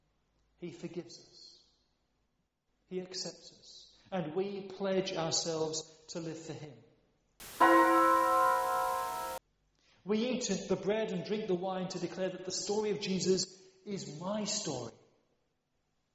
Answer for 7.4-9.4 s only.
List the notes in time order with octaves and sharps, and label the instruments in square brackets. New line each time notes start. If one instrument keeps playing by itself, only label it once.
[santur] E4 A#4 C5 F#5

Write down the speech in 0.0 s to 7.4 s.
He forgives us. He accepts us. And we pledge ourselves to live for Him.